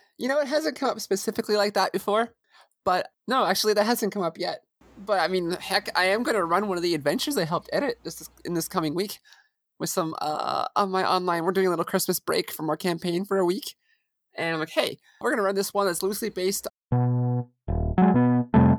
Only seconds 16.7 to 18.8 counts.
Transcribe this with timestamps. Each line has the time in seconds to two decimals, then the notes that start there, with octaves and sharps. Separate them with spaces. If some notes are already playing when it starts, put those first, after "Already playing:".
16.92 B2
17.68 D#1
17.98 F#3 G#3
18.14 B2 B3
18.54 F2 C3 G3 A3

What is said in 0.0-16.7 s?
you know, it hasn't come up specifically like that before, but no, actually, that hasn't come up yet. But I mean, heck, I am going to run one of the adventures I helped edit this in this coming week with some uh on my online. We're doing a little Christmas break from our campaign for a week, and I'm like, hey, we're gonna run this one that's loosely based.